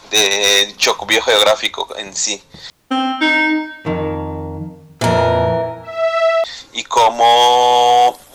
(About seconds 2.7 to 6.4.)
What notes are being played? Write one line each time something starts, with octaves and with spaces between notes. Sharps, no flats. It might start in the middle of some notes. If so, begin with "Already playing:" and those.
C4
D#4
F2 D#3
F2 A#2 E3 A#4
E5